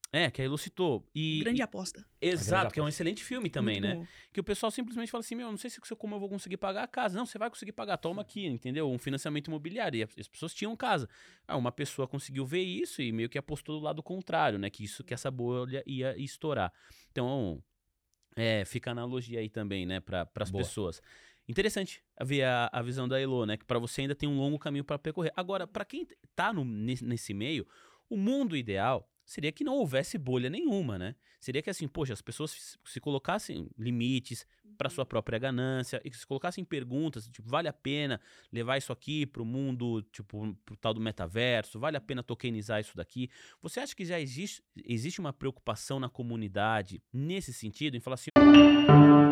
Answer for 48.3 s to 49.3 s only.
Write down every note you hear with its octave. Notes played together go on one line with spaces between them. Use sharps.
D4
F7
D3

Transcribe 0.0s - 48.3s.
É, que a Elo citou. E, grande aposta. Exato, grande que é um excelente filme também, Muito né? Bom. Que o pessoal simplesmente fala assim: meu, não sei se como eu vou conseguir pagar a casa. Não, você vai conseguir pagar, toma aqui, entendeu? Um financiamento imobiliário. E as pessoas tinham casa. Ah, uma pessoa conseguiu ver isso e meio que apostou do lado contrário, né? Que isso, que essa bolha ia estourar. Então, é, fica a analogia aí também, né, para as pessoas. Interessante ver a, a visão da Elo, né, que para você ainda tem um longo caminho para percorrer. Agora, para quem tá no, nesse meio, o mundo ideal seria que não houvesse bolha nenhuma, né? Seria que assim, poxa, as pessoas se colocassem limites para sua própria ganância e se colocassem perguntas, tipo, vale a pena levar isso aqui para o mundo, tipo, pro tal do metaverso? Vale a pena tokenizar isso daqui? Você acha que já existe, existe uma preocupação na comunidade nesse sentido, em falar assim,